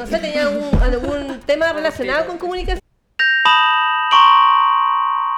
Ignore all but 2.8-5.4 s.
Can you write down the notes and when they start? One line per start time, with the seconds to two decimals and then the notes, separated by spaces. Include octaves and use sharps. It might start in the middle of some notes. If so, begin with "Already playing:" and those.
3.19 G6 A#6 F7
3.45 A5 B5 D#6 E7 F#7
4.11 A#5 C6 C#6 D7 F#7